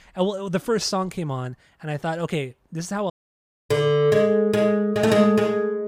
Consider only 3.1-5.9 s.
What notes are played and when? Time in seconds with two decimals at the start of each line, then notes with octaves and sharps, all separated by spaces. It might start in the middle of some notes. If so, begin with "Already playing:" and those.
3.70 D3
4.12 G#3
4.53 G#3
4.96 G#3
5.03 A3
5.12 G#3
5.38 G#3